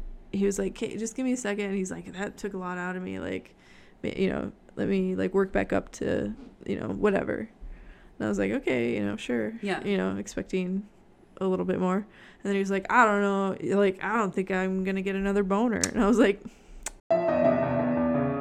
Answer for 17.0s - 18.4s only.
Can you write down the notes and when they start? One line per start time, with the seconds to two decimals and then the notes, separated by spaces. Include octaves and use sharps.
17.10 F3 E5
17.28 E2 D#5
17.45 C3 E5
17.62 E2
17.79 E2
17.97 E2
18.14 C#3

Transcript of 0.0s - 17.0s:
he was like, "Okay, just give me a second. And he's like, "That took a lot out of me. Like, you know, let me like work back up to you know whatever." And I was like, "Okay, you know, sure." Yeah. You know, expecting a little bit more, and then he was like, "I don't know. Like, I don't think I'm gonna get another boner." And I was like,